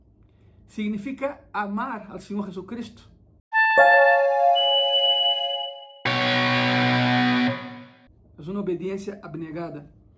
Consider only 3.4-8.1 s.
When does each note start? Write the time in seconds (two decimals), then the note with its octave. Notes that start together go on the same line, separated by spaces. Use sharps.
3.52 A5
3.78 C#5 F5 G#5
4.55 F#7
6.07 B2 C#5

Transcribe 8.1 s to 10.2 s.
É uma obediência abnegada.